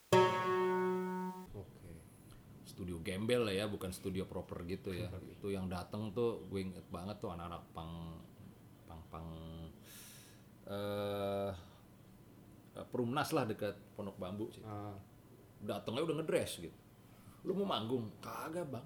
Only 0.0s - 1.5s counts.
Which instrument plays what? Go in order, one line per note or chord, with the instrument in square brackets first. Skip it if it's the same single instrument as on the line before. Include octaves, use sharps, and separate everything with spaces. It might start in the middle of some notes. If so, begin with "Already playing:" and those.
[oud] F#3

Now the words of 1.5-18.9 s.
Oke studio gembel lah ya bukan studio proper gitu ya. Itu yang dateng tuh gue inget banget tuh anak-anak pang pang pang eh perumnas lah dekat pondok bambu sih. Ah, datangnya udah ngedress gitu. Lu mau manggung? Kagak bang.